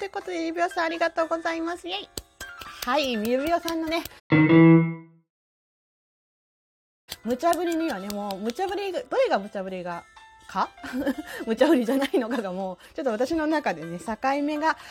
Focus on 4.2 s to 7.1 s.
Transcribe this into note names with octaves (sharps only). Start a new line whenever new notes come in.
D#3
E3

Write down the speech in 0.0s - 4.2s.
ということで、指輪さんありがとうございます。イェイはい、指輪さんのね、